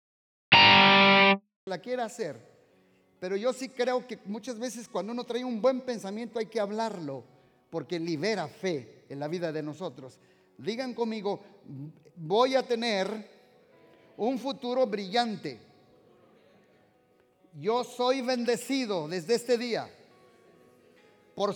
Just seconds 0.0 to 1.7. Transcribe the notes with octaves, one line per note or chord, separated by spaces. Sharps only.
G3 A#5